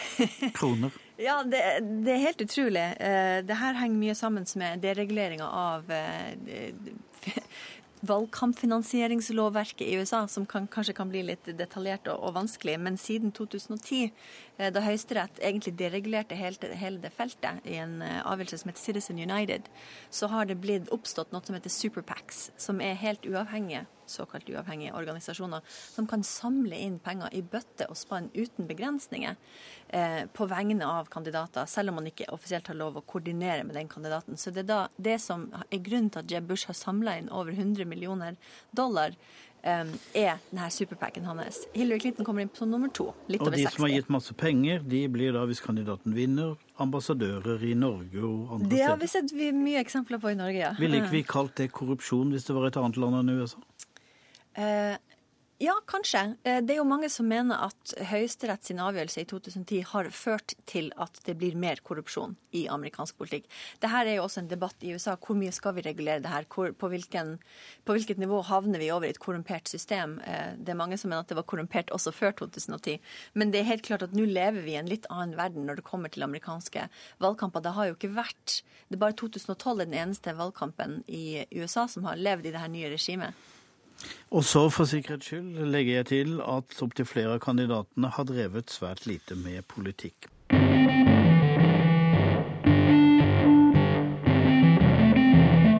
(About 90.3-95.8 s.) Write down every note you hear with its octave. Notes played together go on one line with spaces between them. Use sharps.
G2 D3 C4
C4
C4
G2 D3 A3
E3
D3
G2 D3 E3
G2 D3
G2 D3 D4
G2 D3
G2 D3
G2 D3 C4
C4
E3
E2 C3 G3
A3
C4
E2 C3 E3
E3
A3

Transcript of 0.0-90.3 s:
kroner. Ja, det, det, er helt utrolig. Eh, det her henger mye sammen med dereguleringa av eh, valgkampfinansieringslovverket i USA, som kan, kanskje kan bli litt detaljert og, og, vanskelig. Men siden 2010, eh, da Høyesterett egentlig deregulerte hele, det feltet i en avgjørelse som heter Citizen United, så har det blitt oppstått noe som heter Superpacs, som er helt uavhengige såkalt uavhengige organisasjoner, som kan samle inn penger i bøtte og spann uten begrensninger eh, på vegne av kandidater, selv om man ikke offisielt har lov å koordinere med den kandidaten. Så det er da det som er grunnen til at Jeb Bush har samla inn over 100 millioner dollar, eh, er denne superpacken hans. Hillary Clinton kommer inn på nummer to. Litt og over 60. Og de som har gitt masse penger, de blir da, hvis kandidaten vinner, ambassadører i Norge og andre steder. Det har vi sett mye eksempler på i Norge, ja. Ville ikke vi kalt det korrupsjon hvis det var et annet land enn USA? Eh, ja, kanskje. Eh, det er jo mange som mener at Høyesterett sin avgjørelse i 2010 har ført til at det blir mer korrupsjon i amerikansk politikk. Dette er jo også en debatt i USA. Hvor mye skal vi regulere det her? På, hvilken, på, hvilket nivå havner vi over i et korrumpert system? Eh, det er mange som mener at det var korrumpert også før 2010. Men det er helt klart at nå lever vi i en litt annen verden når det kommer til amerikanske valgkamper. Det har jo ikke vært Det er bare 2012 er den eneste valgkampen i USA som har levd i det her nye regimet. Og så, for sikkerhets skyld, legger jeg til at opptil flere av kandidatene har drevet svært lite med politikk.